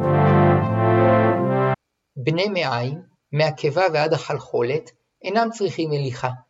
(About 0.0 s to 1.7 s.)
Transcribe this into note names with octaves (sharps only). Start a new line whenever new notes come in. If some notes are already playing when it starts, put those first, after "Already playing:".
Already playing: G2 D3 F3 A3 C4
D5
A2 F3 A3 C4 C5
A4
C3 G3 C4 F4